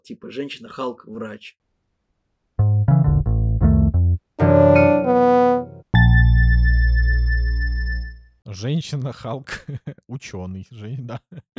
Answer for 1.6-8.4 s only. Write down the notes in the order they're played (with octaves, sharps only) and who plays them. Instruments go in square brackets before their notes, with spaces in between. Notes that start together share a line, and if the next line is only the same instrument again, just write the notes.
[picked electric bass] G#2
C#3 E3
E1 A#1 D3
A1
C2 F2 D#3 A3
F2
[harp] F#2 C3 E3 [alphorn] D4
[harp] F6 C#7 D#7
[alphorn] B3
[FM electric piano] A#1 A6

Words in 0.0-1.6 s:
типа Женщина Халк врач?